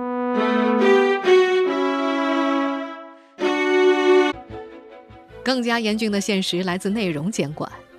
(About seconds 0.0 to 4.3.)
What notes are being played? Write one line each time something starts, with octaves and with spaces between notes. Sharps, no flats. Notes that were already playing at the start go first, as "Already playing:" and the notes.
Already playing: B3
A3
G4
F#4
C#4 E4
D4 F#4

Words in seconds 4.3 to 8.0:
更加严峻的现实来自内容监管。